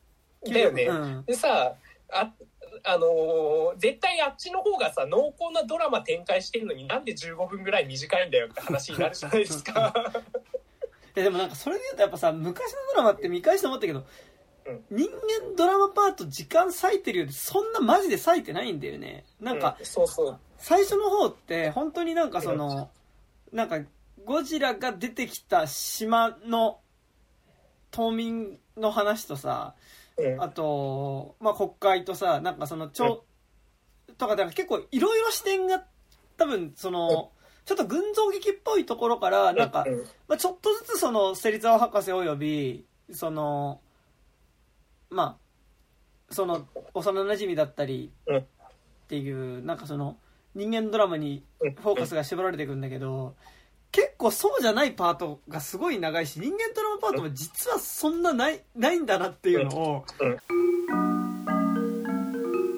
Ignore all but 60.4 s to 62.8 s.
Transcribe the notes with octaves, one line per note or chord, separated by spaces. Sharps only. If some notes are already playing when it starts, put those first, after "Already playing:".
F4
F#4
F#3 A#3 D4
F#3 A3 C#4
A#4
G3 C4
A#4
F4
F#4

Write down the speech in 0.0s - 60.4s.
だよね。うんでさ、あ、あのー絶対あっちの方がさ、濃厚なドラマ展開してるのになんで15分ぐらい短いんだよって話になるじゃないですか。いやでもなんかそれで言うとやっぱさ昔のドラマって見返して思ったけど、うん人間ドラマパート時間割いてるようでそんなマジで割いてないんだよねなんかうんそうそう。最初の方って本当になんかそのなんかゴジラが出てきた島の島民の話とさうん。あと、まあ、国会とさなんかその超とかだから結構いろいろ視点が多分そのちょっと群像劇っぽいところからなんかうんまあ、ちょっとずつその芹沢博士およびそのまあその幼馴染だったりうんっていうなんかその人間ドラマにうん。フォーカスが絞られていくんだけど結構そうじゃないパートがすごい長いし人間ドラマパートも実はそんなないないんだなっていうのをうん。